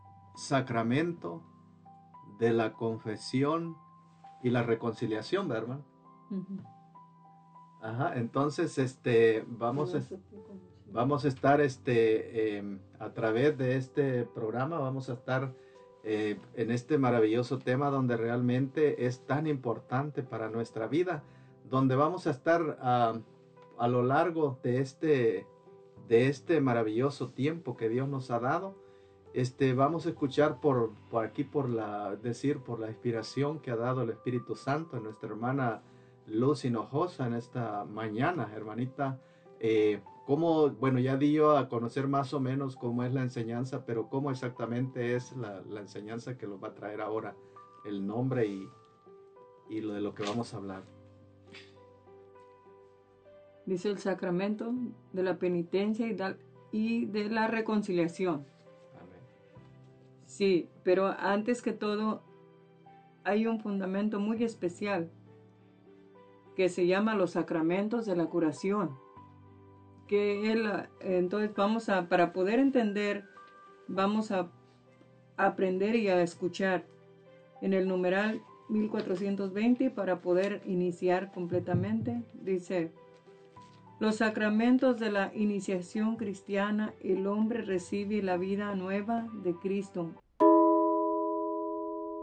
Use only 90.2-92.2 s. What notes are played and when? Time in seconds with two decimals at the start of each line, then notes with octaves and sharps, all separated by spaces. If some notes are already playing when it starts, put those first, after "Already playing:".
90.40 E4 G#4 D#5 B5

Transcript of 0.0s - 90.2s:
sacramento de la confesión y la reconciliación, ¿verdad, hermano? Ajá, entonces este vamos a, vamos a estar este eh, a través de este programa vamos a estar eh, en este maravilloso tema donde realmente es tan importante para nuestra vida donde vamos a estar ah, a lo largo de este de este maravilloso tiempo que Dios nos ha dado este vamos a escuchar por, por aquí por la decir por la inspiración que ha dado el Espíritu Santo en nuestra hermana Luz Hinojosa en esta mañana, hermanita. Eh, cómo, bueno, ya di yo a conocer más o menos cómo es la enseñanza, pero cómo exactamente es la, la enseñanza que nos va a traer ahora el nombre y, y lo de lo que vamos a hablar. Dice el sacramento de la penitencia y, da- y de la reconciliación. Amén. Sí, pero antes que todo hay un fundamento muy especial que se llama los sacramentos de la curación. Que él, entonces vamos a, para poder entender, vamos a aprender y a escuchar en el numeral 1420 para poder iniciar completamente. Dice, los sacramentos de la iniciación cristiana, el hombre recibe la vida nueva de Cristo.